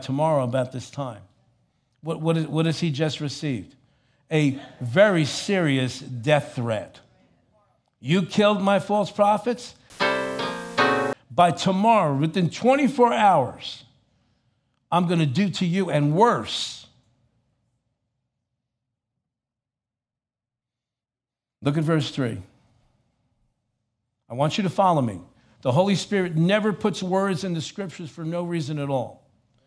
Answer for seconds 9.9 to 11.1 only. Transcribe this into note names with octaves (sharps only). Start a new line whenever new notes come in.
C3 G3 E4 A4 C5
F3 A#3
A#2 C#3 A3 C4 D#4 F#4